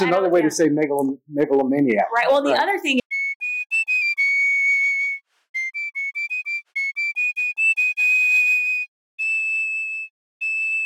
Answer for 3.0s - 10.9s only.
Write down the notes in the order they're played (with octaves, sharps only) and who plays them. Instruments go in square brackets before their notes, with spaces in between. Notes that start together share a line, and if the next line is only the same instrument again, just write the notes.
[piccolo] C#7
D#7
E7
D#7
D7
C#7
C7
D7
C#7
D7
D#7
D7
C#7
D7
D#7
D#7
E7
D#7
D#7
E7
E7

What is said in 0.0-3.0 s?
another way to say megalom- megalomaniac. Right. Well, the right. other thing